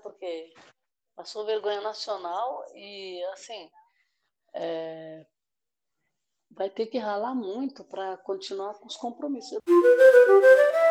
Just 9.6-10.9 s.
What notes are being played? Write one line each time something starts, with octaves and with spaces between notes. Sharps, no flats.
F4
B4
C5
B4
G4
C5
D5
E5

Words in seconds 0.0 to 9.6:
Porque passou vergonha nacional e, assim, é, vai ter que ralar muito para continuar com os compromissos.